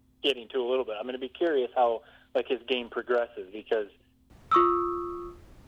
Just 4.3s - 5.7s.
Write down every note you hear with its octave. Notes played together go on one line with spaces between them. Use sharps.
F4 C#6 D#6 E6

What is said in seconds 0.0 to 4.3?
getting to a little bit. I'm going to be curious how like his game progresses because